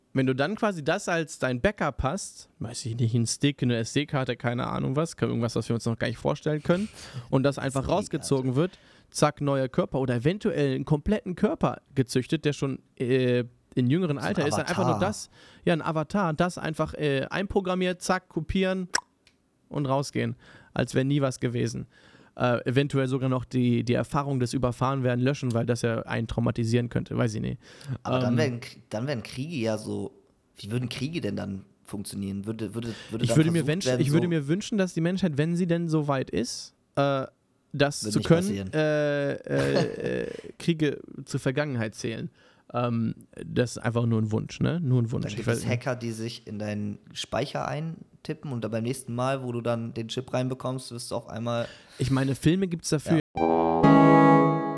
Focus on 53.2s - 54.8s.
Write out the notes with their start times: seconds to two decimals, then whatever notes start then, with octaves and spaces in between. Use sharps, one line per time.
53.37 E2 G5
53.83 D#3 E3 G#3 C#4 G#4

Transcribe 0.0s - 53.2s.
wenn du dann quasi das als dein Backup hast, weiß ich nicht, ein Stick, eine SD-Karte, keine Ahnung was, irgendwas, was wir uns noch gar nicht vorstellen können, und das einfach rausgezogen wird, zack, neuer Körper oder eventuell einen kompletten Körper gezüchtet, der schon äh, in jüngeren Alter ist, dann einfach nur das, ja, ein Avatar, das einfach äh, einprogrammiert, zack, kopieren und rausgehen, als wäre nie was gewesen. Äh, eventuell sogar noch die, die Erfahrung des Überfahrenwerden löschen, weil das ja einen traumatisieren könnte, weiß ich nicht. Aber dann, Ähm, werden, dann werden Kriege ja so. Wie würden Kriege denn dann funktionieren? Würde, würde, würde Ich dann würde, mir werden, ich würde so, mir wünschen, dass die Menschheit, wenn sie denn so weit ist, äh, das Wird zu können, äh, äh, äh, Kriege zur Vergangenheit zählen. Ähm, das ist einfach nur ein Wunsch, ne? Nur ein Wunsch. Dann gibt es. Hacker, die sich in deinen Speicher eintippen und dann beim nächsten Mal, wo du dann den Chip reinbekommst, wirst du auf einmal. Ich meine, Filme gibt es dafür ja.